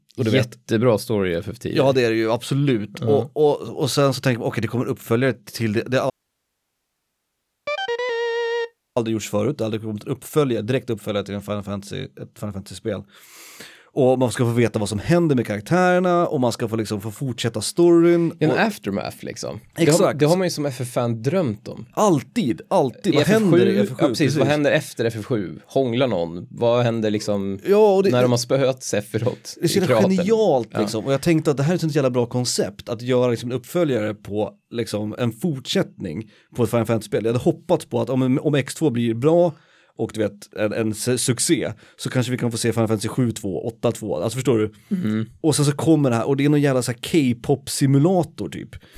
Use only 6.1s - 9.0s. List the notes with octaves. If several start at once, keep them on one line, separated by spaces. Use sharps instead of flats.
D5
G5
A#4
B4
A#4